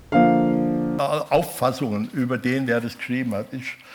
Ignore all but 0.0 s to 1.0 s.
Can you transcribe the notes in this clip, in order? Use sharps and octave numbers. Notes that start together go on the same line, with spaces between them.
D3 F3 A#3 F5